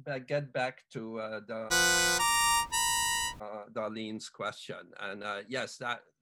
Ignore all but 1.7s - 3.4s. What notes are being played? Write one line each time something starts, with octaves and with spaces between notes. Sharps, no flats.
F3 B4 F#5
A#5 D6
A#5 B5